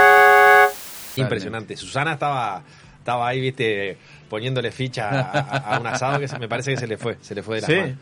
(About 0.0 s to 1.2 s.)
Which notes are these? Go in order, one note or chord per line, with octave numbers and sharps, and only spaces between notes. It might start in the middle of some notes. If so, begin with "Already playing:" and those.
Already playing: G#4 C#5 F#5